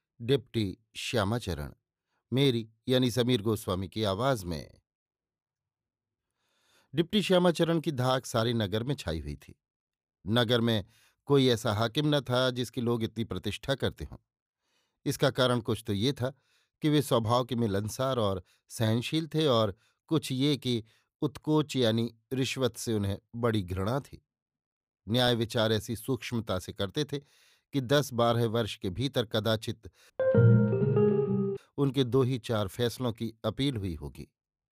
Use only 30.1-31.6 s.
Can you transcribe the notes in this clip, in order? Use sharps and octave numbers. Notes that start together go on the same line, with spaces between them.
C5
A#2 F3 G#3 A#4
G4
C#3 G#3 G#4
G#4
G4
C3 G3